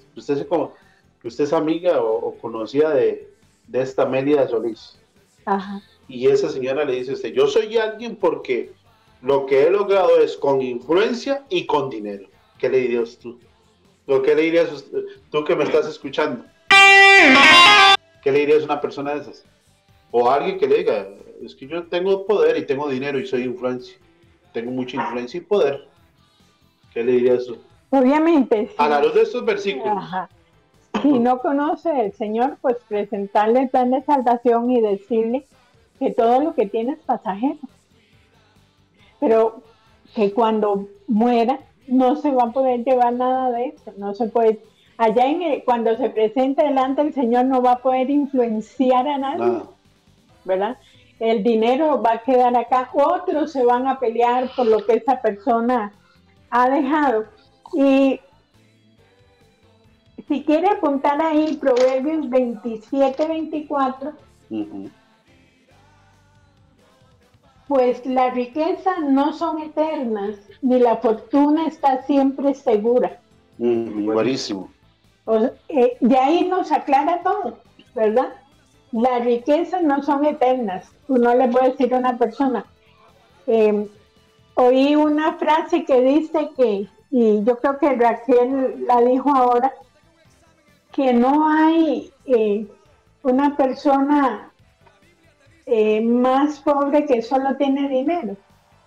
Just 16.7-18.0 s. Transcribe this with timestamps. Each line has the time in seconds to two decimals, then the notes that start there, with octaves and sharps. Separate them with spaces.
16.72 G4
17.27 C4
17.35 C#4
17.43 D#4
17.51 F4
17.66 G#4
17.78 G4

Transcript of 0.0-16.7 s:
usted, se, que usted es amiga o, conocida de, de, esta Mélida Solís. Y esa señora le dice a usted, yo soy alguien porque lo que he logrado es con influencia y con dinero. ¿Qué le dirías tú? ¿Lo que le dirías tú que me estás escuchando?